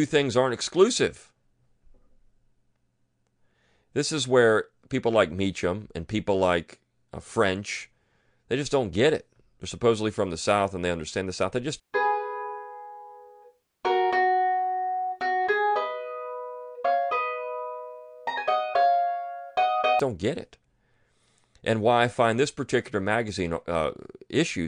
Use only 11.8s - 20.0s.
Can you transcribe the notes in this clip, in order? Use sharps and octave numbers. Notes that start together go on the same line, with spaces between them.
G#4 B4
F#4 A#4
F#4
F#4
G#4
B4 D#5
C#5 F5
B4 D#5
A#5
G#5
D#5 F#5
C#5 F5
D#5 F#5
D#5 F#5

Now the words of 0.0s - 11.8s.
things aren't exclusive. This is where people like Meacham and people like uh, French, they just don't get it. They're supposedly from the South and they understand the South. They just